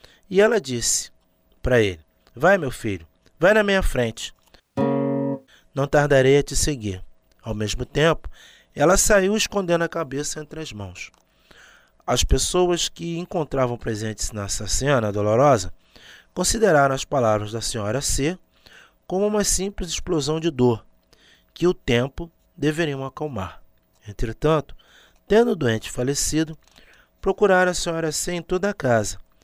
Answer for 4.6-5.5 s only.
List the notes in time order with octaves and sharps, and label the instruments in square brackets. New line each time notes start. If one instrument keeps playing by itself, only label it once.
[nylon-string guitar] C#3 A#3